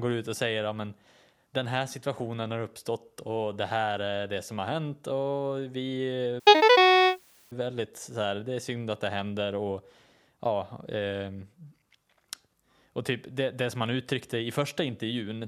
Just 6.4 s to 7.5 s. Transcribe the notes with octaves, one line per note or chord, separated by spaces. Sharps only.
G#4
D#4
A4
B4
F#4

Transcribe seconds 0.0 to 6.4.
går ut och säger ja, men den här situationen har uppstått och det här är det som har hänt och vi är